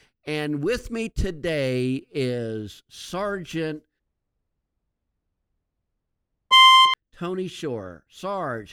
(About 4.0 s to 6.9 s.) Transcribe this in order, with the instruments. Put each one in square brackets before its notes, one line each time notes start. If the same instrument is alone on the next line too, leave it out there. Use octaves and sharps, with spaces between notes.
[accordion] C6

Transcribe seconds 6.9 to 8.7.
Tony Shore. Sarge,